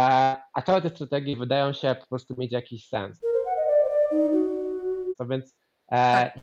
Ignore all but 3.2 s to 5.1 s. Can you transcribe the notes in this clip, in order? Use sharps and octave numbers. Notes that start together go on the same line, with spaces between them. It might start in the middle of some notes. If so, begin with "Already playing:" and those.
A#4
C5
F#5
D#5
D5
C5
D5
D#4
F#4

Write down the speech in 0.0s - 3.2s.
a całe te strategie wydają się po prostu mieć jakiś sens.